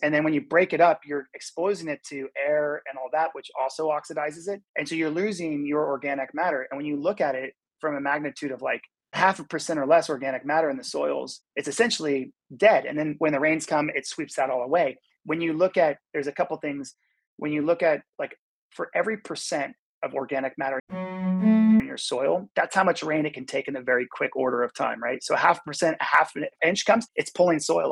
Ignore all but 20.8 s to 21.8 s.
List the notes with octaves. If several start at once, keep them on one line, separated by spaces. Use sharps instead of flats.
F#3
A3